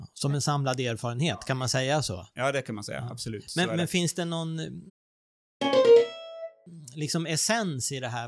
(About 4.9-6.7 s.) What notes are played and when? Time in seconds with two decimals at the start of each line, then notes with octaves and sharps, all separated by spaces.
5.61 C#4
5.73 C5
5.85 A#4
5.96 E5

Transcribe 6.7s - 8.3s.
liksom essens i det här?